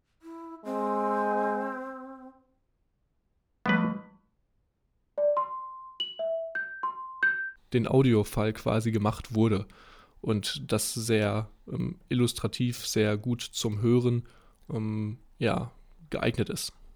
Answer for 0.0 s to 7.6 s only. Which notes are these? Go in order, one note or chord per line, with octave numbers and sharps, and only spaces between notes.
E4
G#3 C4
F3 G3 A3 B3 B4
D5
C6
F#7
E5
G6
C6
G6